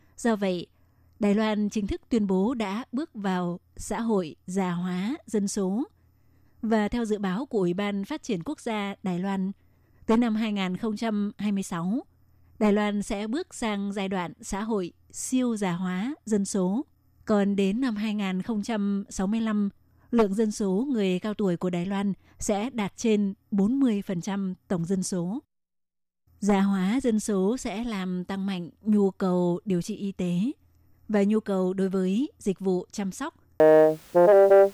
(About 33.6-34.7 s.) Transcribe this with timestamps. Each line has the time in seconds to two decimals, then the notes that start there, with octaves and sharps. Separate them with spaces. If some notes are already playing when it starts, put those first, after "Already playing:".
Already playing: D#3
34.15 F3
34.27 G#3
34.33 G3
34.50 G3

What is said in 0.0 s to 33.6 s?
Do vậy, Đài Loan chính thức tuyên bố đã bước vào xã hội già hóa dân số. Và theo dự báo của Ủy ban Phát triển Quốc gia Đài Loan, tới năm 2026, Đài Loan sẽ bước sang giai đoạn xã hội siêu già hóa dân số. Còn đến năm 2065, lượng dân số người cao tuổi của Đài Loan sẽ đạt trên 40% tổng dân số. Già hóa dân số sẽ làm tăng mạnh nhu cầu điều trị y tế và nhu cầu đối với dịch vụ chăm sóc,